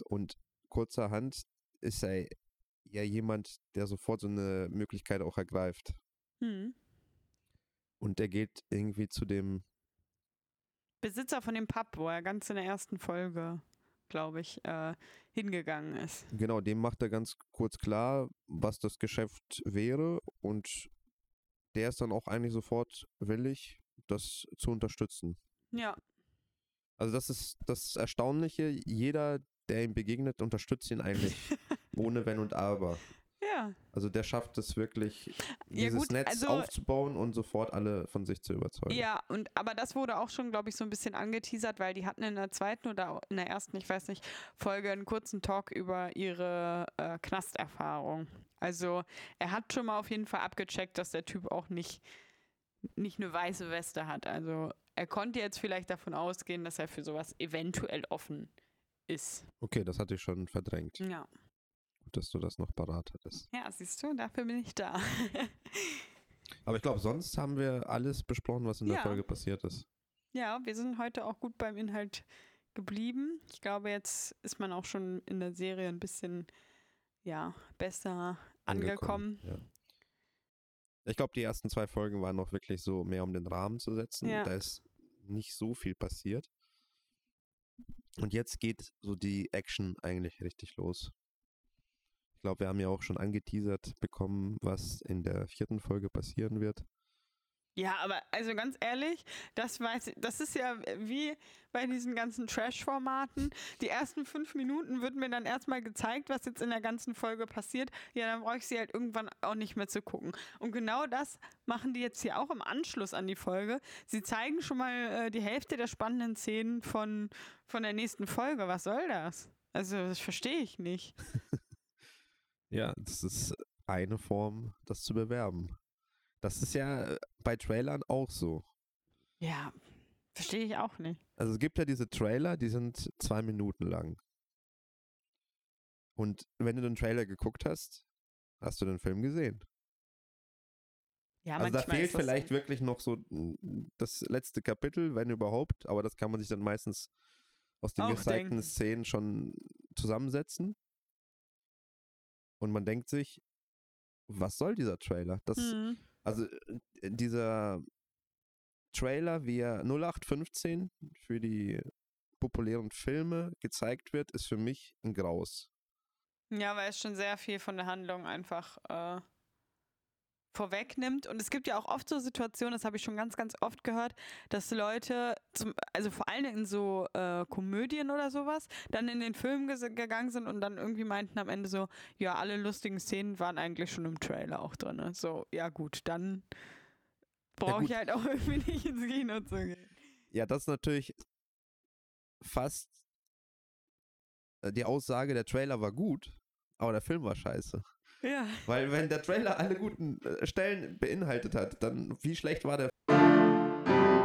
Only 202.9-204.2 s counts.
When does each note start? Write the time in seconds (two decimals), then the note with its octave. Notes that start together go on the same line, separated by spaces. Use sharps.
203.08 D3 F3 A3 D4 F4
203.86 F2 C3 G3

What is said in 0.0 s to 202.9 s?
Und kurzerhand ist er ja jemand, der sofort so eine Möglichkeit auch ergreift. Mhm. Und der geht irgendwie zu dem, Besitzer von dem Pub, wo er ganz in der ersten Folge, glaube ich, äh, hingegangen ist. genau, dem macht er ganz kurz klar, was das Geschäft wäre. Und der ist dann auch eigentlich sofort willig, das zu unterstützen. Ja, Also das ist das Erstaunliche. Jeder, der ihm begegnet, unterstützt ihn eigentlich ohne Wenn und Aber. Ja. Also der schafft es wirklich, Ja, dieses gut, Netz also- aufzubauen und sofort alle von sich zu überzeugen. Ja, und aber das wurde auch schon, glaube ich, so ein bisschen angeteasert, weil die hatten in der zweiten oder in der ersten, ich weiß nicht, Folge einen kurzen Talk über ihre äh, Knasterfahrung. Also er hat schon mal auf jeden Fall abgecheckt, dass der Typ auch nicht, nicht eine weiße Weste hat. Also er konnte jetzt vielleicht davon ausgehen, dass er für sowas eventuell offen ist. Okay, das hatte ich schon verdrängt. Ja. Gut, dass du das noch parat hattest. Ja, siehst du, dafür bin ich da. Aber ich glaube, sonst haben wir alles besprochen, was in der Ja. Folge passiert ist. Ja, wir sind heute auch gut beim Inhalt geblieben. Ich glaube, jetzt ist man auch schon in der Serie ein bisschen ja, besser angekommen. Ja. Ich glaube, die ersten zwei Folgen waren noch wirklich so mehr um den Rahmen zu setzen. Ja. Da ist nicht so viel passiert. Und jetzt geht so die Action eigentlich richtig los. Ich glaube, wir haben ja auch schon angeteasert bekommen, was in der vierten Folge passieren wird. Ja, aber also ganz ehrlich, das weiß das ist ja wie bei diesen ganzen Trash-Formaten. Die ersten fünf Minuten wird mir dann erstmal gezeigt, was jetzt in der ganzen Folge passiert. Ja, dann brauche ich sie halt irgendwann auch nicht mehr zu gucken. Und genau das machen die jetzt hier auch im Anschluss an die Folge. Sie zeigen schon mal äh, die Hälfte der spannenden Szenen von, von der nächsten Folge. Was soll das? Also, das verstehe ich nicht. Ja, das ist eine Form, das zu bewerben. Das ist ja äh, bei Trailern auch so. Ja, verstehe ich auch nicht. Also es gibt ja diese Trailer, die sind zwei Minuten lang. Und wenn du den Trailer geguckt hast, hast du den Film gesehen. Ja, also da fehlt vielleicht wirklich noch so mm, das letzte Kapitel, wenn überhaupt, aber das kann man sich dann meistens aus den Auch gezeigten denken. Szenen schon zusammensetzen. Und man denkt sich, was soll dieser Trailer? Das, Hm. Also äh, dieser Trailer, wie er 0815 für die populären Filme gezeigt wird, ist für mich ein Graus. Ja, weil es schon sehr viel von der Handlung einfach äh, vorwegnimmt. Und es gibt ja auch oft so Situationen, das habe ich schon ganz, ganz oft gehört, dass Leute, zum, also vor allem in so äh, Komödien oder sowas, dann in den Film gegangen sind und dann irgendwie meinten am Ende so, ja, alle lustigen Szenen waren eigentlich schon im Trailer auch drin. So, ja gut, dann brauche gut. ich halt auch irgendwie nicht ins Kino zu gehen. Ja, das ist natürlich fast äh, die Aussage, der Trailer war gut, aber der Film war scheiße. Ja. Weil wenn der Trailer alle guten äh, Stellen beinhaltet hat, dann wie schlecht war der